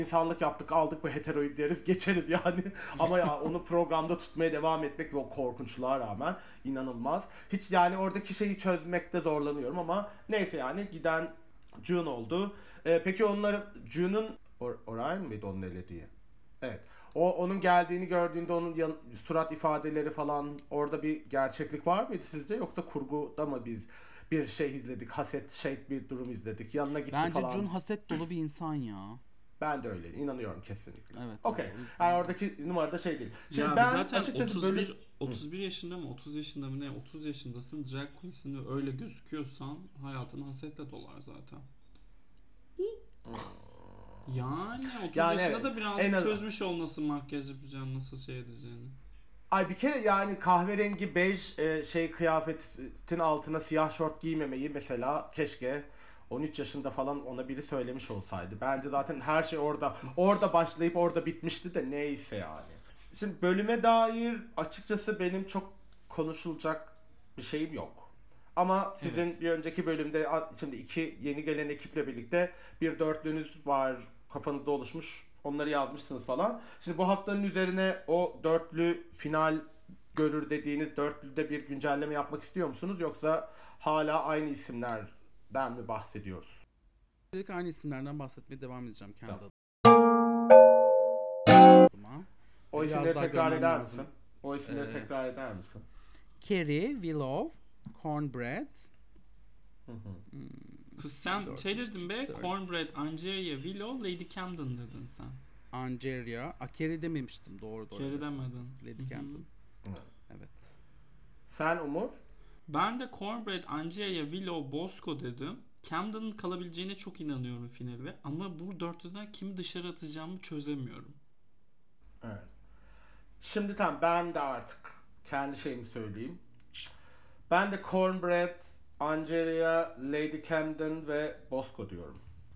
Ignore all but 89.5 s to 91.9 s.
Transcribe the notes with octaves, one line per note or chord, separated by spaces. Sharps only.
A#3 G#5 A#5 D6
C5 D#5 A5
F#3 C4 D#4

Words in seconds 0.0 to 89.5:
İnsanlık yaptık aldık bu heteroid deriz geçeriz yani. Ama ya onu programda tutmaya devam etmek ve o korkunçluğa rağmen inanılmaz. Hiç yani oradaki şeyi çözmekte zorlanıyorum ama neyse yani giden June oldu. Ee, peki onların June'un Or- Orion mıydı onun elediği? Evet. O onun geldiğini gördüğünde onun yan- surat ifadeleri falan orada bir gerçeklik var mıydı sizce yoksa kurguda mı biz bir şey izledik, haset şey bir durum izledik. Yanına gitti Bence falan. Jun haset dolu bir insan ya. Ben de öyle inanıyorum kesinlikle. Evet, Okey. evet. Yani oradaki numara da şey değil. Şimdi ya ben zaten açıkçası 31 böyle 31 yaşında mı 30 yaşında mı ne 30 yaşındasın drag queen'sin ve öyle gözüküyorsan hayatın hasetle dolar zaten. Yani 30 Yani yaşında evet, da biraz en az- çözmüş ol nasıl makyaj yapacağını, nasıl şey edeceğini. Ay bir kere yani kahverengi bej e, şey kıyafetin altına siyah şort giymemeyi mesela keşke 13 yaşında falan ona biri söylemiş olsaydı. Bence zaten her şey orada orada başlayıp orada bitmişti de neyse yani. Şimdi bölüme dair açıkçası benim çok konuşulacak bir şeyim yok. Ama sizin bir önceki bölümde şimdi iki yeni gelen ekiple birlikte bir dörtlünüz var kafanızda oluşmuş. Onları yazmışsınız falan. Şimdi bu haftanın üzerine o dörtlü final görür dediğiniz dörtlüde bir güncelleme yapmak istiyor musunuz? Yoksa hala aynı isimlerden mi bahsediyoruz? Dedik aynı isimlerden bahsetmeye devam edeceğim kendi Tamam.